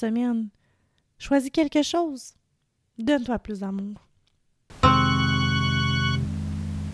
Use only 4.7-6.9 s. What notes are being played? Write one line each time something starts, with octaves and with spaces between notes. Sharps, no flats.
F2 C3 D#3 G#3 C4 C#6 F#6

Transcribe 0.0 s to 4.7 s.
semaine. Choisis quelque chose. Donne-toi plus d'amour.